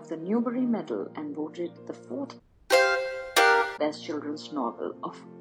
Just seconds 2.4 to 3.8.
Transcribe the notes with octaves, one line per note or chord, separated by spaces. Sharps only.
G4 C5 F5
D4 G4 A#4 F5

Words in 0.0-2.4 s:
of the Newbery Medal and voted the fourth